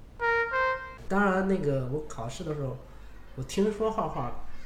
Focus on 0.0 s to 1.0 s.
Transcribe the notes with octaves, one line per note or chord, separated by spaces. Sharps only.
A#4
C5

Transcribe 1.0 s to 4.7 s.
当然，那个我考试的时候，我听说画画